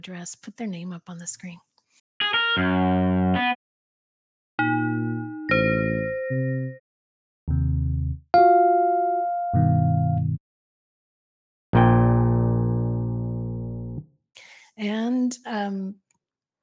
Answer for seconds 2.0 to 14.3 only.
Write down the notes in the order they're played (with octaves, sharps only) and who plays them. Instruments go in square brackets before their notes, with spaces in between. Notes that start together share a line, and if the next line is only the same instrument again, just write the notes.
[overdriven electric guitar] G#4
A#4
F#2
B3
[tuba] A#2 [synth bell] D#4
[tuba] A1 [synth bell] C5 A#6
[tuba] C3
[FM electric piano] D#2 C3
[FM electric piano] F4 F#4 [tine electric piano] F5
[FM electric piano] G2 B2 D#3
[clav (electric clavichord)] A#1 A#2 G5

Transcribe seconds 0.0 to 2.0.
address put their name up on the screen.